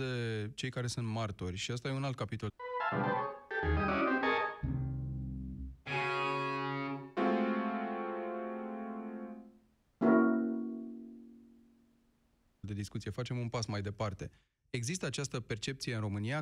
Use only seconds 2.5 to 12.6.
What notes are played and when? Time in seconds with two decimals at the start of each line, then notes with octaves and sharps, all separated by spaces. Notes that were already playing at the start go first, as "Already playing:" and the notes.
2.59 B4
2.80 E5 F5 G#5 A5 C6
2.92 B2 D3 F3 G3 G#3
3.03 B3 C5 G5 A5
3.16 G#4 C#5
3.51 G4 A4
3.63 D#2 G#4
3.77 G3 D#5
3.88 C#4 E4 F#4 D5 D#5
4.07 C4 G4
4.23 G#4 A#4 D#5 G#5 A5 C#6
4.63 C2 C3 D#3 C4
5.87 C#3 F#4 G#5
7.17 G#3 A3 C4 F4 F#4
10.01 A#3 C#4 E4 F#4 A#4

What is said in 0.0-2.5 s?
de cei care sunt martori și asta e un alt capitol